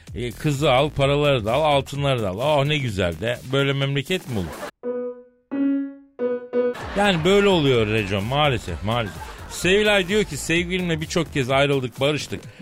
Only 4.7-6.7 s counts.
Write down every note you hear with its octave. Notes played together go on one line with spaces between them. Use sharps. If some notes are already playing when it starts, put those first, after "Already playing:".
B3
C#4
B3
B3